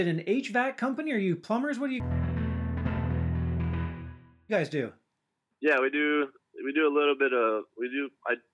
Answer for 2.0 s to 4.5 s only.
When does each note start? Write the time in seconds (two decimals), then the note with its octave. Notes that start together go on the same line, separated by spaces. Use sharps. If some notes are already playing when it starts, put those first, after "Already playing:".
Already playing: E2 B2
2.11 E3
2.23 F#3
2.36 A3
2.77 B3
2.85 E2 B2 A3
3.10 F#3
3.35 F#3
3.59 E3
3.73 E3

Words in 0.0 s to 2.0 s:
it an HVAC company? Are you plumbers? What do you